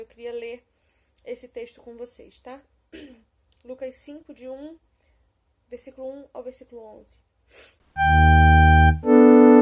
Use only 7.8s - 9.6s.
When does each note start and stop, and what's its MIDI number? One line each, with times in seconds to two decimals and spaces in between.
7.98 8.89 39
7.98 8.89 79
9.05 9.60 59
9.05 9.60 62
9.05 9.60 69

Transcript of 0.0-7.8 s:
Eu queria ler esse texto com vocês, tá? Lucas 5, de 1, versículo 1 ao versículo 11.